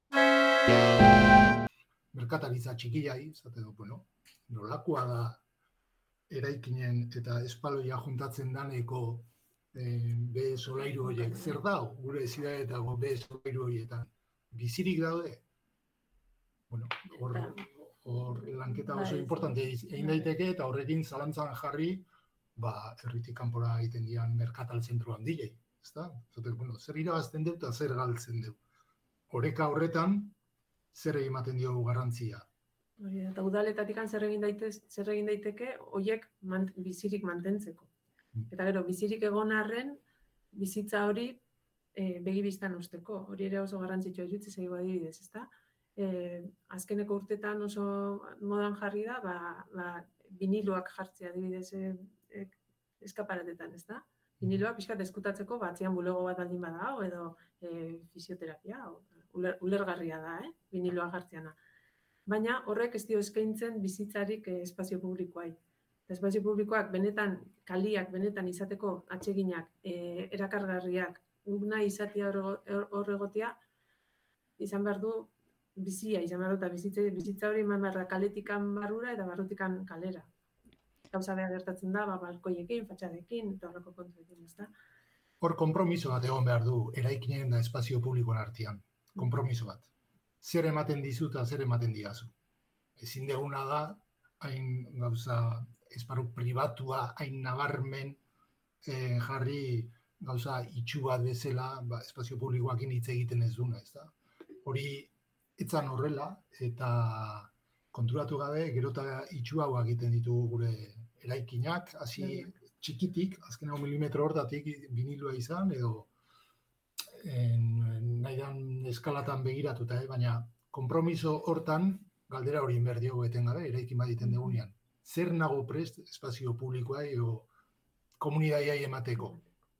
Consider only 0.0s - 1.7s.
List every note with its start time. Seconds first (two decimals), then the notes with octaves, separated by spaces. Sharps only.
0.13 C#4 C5 E5
0.68 A#2 F#4 A#4 D5
0.99 G1 D2 A#2 G#3 F4 G#4 G5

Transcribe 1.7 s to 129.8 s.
merkataritza txikiai, zate du, bueno, nolakoa da eraikinen eta espaloia juntatzen daneko eh, be solairu horiek. Zer da, gure zidaetako be solairu horietan? Bizirik daude? Bueno, hor, hor lanketa oso Bai. importante egin daiteke eta horrekin zalantzan jarri, ba, herritik kanpora egiten dian merkatal zentru handiei. Ezta? Zate, bueno, zer irabazten dut eta zer galtzen dut. Oreka horretan, zer ematen diogu garrantzia. Hori eta udaletatik zer egin daitez, zer egin daiteke hoiek mant, bizirik mantentzeko. Eta gero bizirik egon arren bizitza hori e, begibistan usteko. Hori ere oso garrantzitsua irutzi zaigu adibidez, ezta? E, azkeneko urtetan oso modan jarri da, ba, ba, viniloak jartzea adibidez e, e, eskaparatetan, ezta? Viniloak pixkat eskutatzeko batzean bulego bat baldin bada, edo e, fisioterapia, o, uler, ulergarria da, eh? viniloa jartzeana baina horrek ez dio eskaintzen bizitzarik eh, espazio publikoai. Espazio publikoak benetan, kaliak benetan izateko atseginak, eh, erakargarriak, una izatea hor hor egotea, izan behar du bizia, izan behar du, eta bizitza, hori eman behar da kaletikan barrura eta barrutikan kalera. Gauza behar gertatzen da, ba, balkoiekin, fatxadekin, eta horreko kontuekin, ez da? Hor konpromiso bat egon behar du eraikinen da espazio publikoan artean. Konpromiso bat. Zer ematen dizu eta zer ematen diazu. Ezin deguna da, hain gauza esparru pribatua, hain nabarmen eh, jarri gauza itxu bat bezala, ba, espazio publikoakin hitz egiten ez duna, ez da. Hori etzan horrela, eta konturatu gabe, gerota itxu hau egiten ditugu gure eraikinak, hasi txikitik, azken hau milimetro hortatik vinilua izan, edo en, nahi dan eskalatan begiratuta, eh? baina konpromiso hortan galdera hori inber etengabe, eraikin baditen degunean. Zer nago prest espazio publikoa edo komunidaiai emateko?